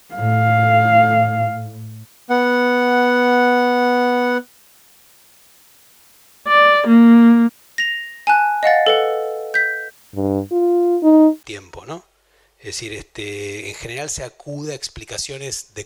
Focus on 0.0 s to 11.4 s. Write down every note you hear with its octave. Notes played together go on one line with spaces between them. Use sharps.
A2 F5
B3 F#5
D5
A#3
A#6 F7
G#5 A5 F#6
D#5 F5 F#5 A6
A4 B4 F#5
G6 B6
G2
F4
D#4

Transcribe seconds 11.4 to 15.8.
tiempo, ¿no? Es decir, este, en general se acude a explicaciones de